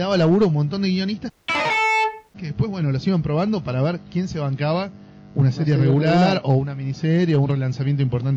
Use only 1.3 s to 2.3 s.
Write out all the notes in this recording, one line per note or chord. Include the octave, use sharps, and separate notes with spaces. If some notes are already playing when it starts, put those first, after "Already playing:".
E4
D4
D#5
A#4
A4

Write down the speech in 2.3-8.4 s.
que después, bueno, los iban probando para ver quién se bancaba una serie serie regular, regular. o una miniserie o un relanzamiento importante